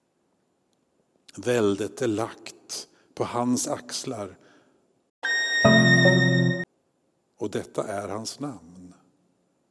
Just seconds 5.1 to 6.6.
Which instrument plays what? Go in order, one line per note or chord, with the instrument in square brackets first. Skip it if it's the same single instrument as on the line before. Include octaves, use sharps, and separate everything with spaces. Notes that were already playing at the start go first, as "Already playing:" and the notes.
[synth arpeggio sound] G6 [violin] A#6
[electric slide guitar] C3 F3 [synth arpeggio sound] G3 A3 D#6
[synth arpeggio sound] F#3